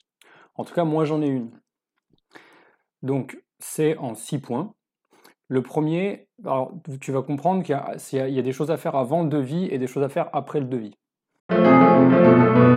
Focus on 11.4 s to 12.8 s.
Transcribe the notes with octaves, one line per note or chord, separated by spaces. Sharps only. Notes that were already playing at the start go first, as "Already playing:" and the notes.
F3 A3
C3 G#4
F3 A3
C3
F3 A3
B2 A4
A3 A4
B2 B4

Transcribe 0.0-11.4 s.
En tout cas, moi j'en ai une. Donc, c'est en six points. Le premier, tu vas comprendre qu'il y, a des choses à faire avant le devis et des choses à faire après le devis.